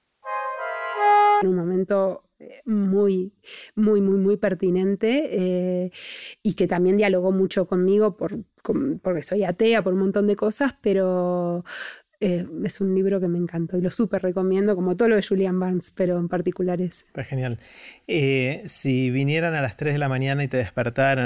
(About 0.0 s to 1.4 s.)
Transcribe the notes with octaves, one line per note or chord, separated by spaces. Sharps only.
C5 C#5 D#5 G#5 C6
G#4 A#4 C5 E5 F5 B5
G#4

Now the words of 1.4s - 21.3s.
en un momento eh, muy, muy, muy, muy pertinente y que también dialogó mucho conmigo por, porque soy atea, por un montón de cosas, pero, eh, es un libro que me encantó y lo súper recomiendo, como todo lo de Julian Barnes, pero en particular es. Está genial. Eh, si vinieran a las 3 de la mañana y te despertaran,